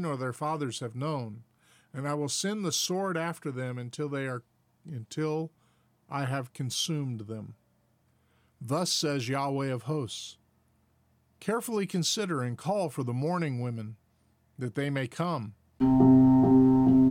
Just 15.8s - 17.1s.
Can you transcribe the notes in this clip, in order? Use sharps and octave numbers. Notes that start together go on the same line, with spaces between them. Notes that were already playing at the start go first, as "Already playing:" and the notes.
Already playing: C3
C3
C3
C3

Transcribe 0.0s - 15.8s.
nor their fathers have known, and I will send the sword after them until they are until I have consumed them. Thus says Yahweh of hosts Carefully consider and call for the mourning women, that they may come,